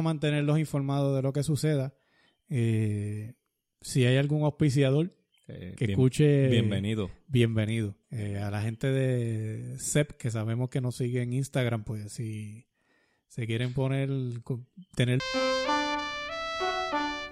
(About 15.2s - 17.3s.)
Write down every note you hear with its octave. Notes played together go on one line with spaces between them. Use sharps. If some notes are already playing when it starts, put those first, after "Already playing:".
Already playing: C5
C4
D4 D5
D5
E5
F#4
D4 D5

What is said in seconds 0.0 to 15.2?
mantenerlos informados de lo que suceda. Eh, si hay algún auspiciador Eh, que bien- escuche, Bienvenido. bienvenido. Eh, a la gente de CEP, que sabemos que nos sigue en Instagram, pues si se quieren poner, tener